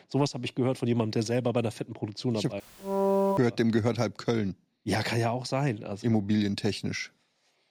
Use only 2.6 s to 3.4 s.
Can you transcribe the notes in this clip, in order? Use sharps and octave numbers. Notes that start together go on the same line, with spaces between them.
G3